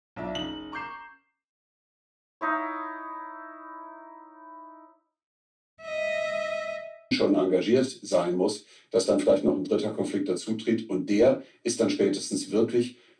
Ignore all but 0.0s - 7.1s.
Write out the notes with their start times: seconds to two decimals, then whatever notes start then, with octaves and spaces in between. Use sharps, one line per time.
0.16 B1 D4 F4 E5
0.35 F#1 D#4 F#7
0.72 A#5 C#6 D6 G6 C7 E7
2.41 D#4 E4 C#5
5.82 D#5 E5